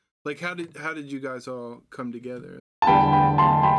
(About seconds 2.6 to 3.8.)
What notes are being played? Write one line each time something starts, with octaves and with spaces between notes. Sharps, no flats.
A5
E2 D3 G3 B3 G5 B5
G5 B5
A5 C6
G5 B5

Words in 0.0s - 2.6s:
like how did how did you guys all come together?